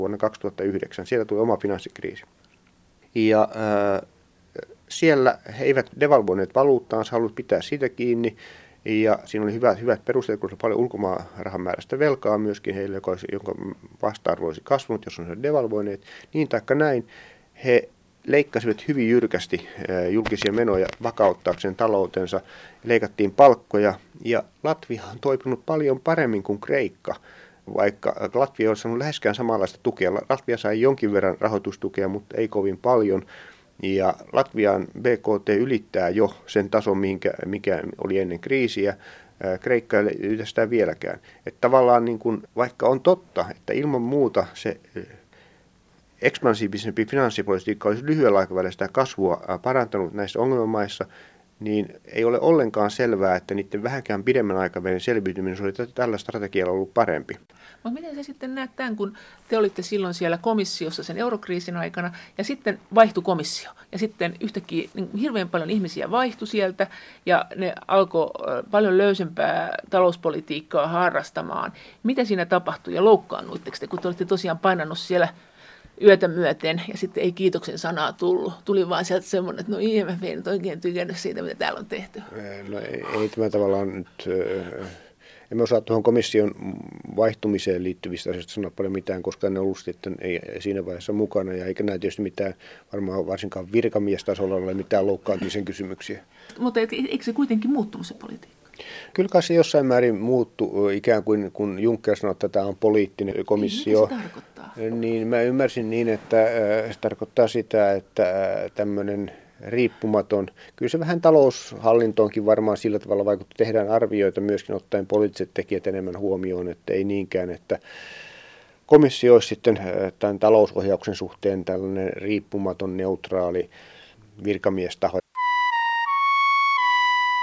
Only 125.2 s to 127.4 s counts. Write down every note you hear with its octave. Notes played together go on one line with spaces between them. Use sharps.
B5
A#5
C#6
B5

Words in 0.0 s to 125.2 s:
vuonna 2009. Siellä tuli oma finanssikriisi. Ja äh, siellä he eivät devalvoineet valuuttaansa, halusivat pitää siitä kiinni. Ja siinä oli hyvät, hyvät perusteet, kun oli paljon ulkomaanrahan määrästä velkaa myöskin heille, joka olisi, jonka vasta-arvo olisi kasvanut, jos on devalvoineet. Niin taikka näin, he leikkasivat hyvin jyrkästi julkisia menoja vakauttaakseen taloutensa, leikattiin palkkoja ja Latvia on toipunut paljon paremmin kuin Kreikka vaikka Latvia on saanut läheskään samanlaista tukea. Latvia sai jonkin verran rahoitustukea, mutta ei kovin paljon. Ja Latvian BKT ylittää jo sen tason, minkä, mikä oli ennen kriisiä. Kreikka ei ylitä sitä vieläkään. Että tavallaan niin kuin, vaikka on totta, että ilman muuta se ekspansiivisempi finanssipolitiikka olisi lyhyellä aikavälillä sitä kasvua parantanut näissä ongelmamaissa, niin ei ole ollenkaan selvää, että niiden vähänkään pidemmän aikavälin selviytyminen olisi tällä strategialla ollut parempi. Mutta miten se sitten näet tämän, kun te olitte silloin siellä komissiossa sen eurokriisin aikana, ja sitten vaihtui komissio, ja sitten yhtäkkiä niin hirveän paljon ihmisiä vaihtui sieltä, ja ne alkoi paljon löysempää talouspolitiikkaa harrastamaan. Mitä siinä tapahtui, ja loukkaannuitteko te, kun te olitte tosiaan painannut siellä yötä myöten ja sitten ei kiitoksen sanaa tullut. Tuli vaan sieltä semmoinen, että no IMF ei nyt oikein tykännyt siitä, mitä täällä on tehty. No ei, ei tämä tavallaan nyt, emme osaa tuohon komission vaihtumiseen liittyvistä asioista sanoa paljon mitään, koska ne ollut sitten ei siinä vaiheessa mukana ja eikä näitä tietysti mitään varmaan varsinkaan virkamiestasolla ole mitään loukkaantumisen kysymyksiä. Mutta eikö se kuitenkin muuttunut se politiikka? Kyllä kai se jossain määrin muuttu, ikään kuin kun Juncker sanoi, että tämä on poliittinen komissio. Mitä se tarkoittaa? Niin mä ymmärsin niin, että se tarkoittaa sitä, että tämmöinen riippumaton. Kyllä se vähän taloushallintoonkin varmaan sillä tavalla vaikuttaa. Tehdään arvioita myöskin ottaen poliittiset tekijät enemmän huomioon, että ei niinkään, että komissio olisi sitten tämän talousohjauksen suhteen tällainen riippumaton, neutraali virkamiestaho,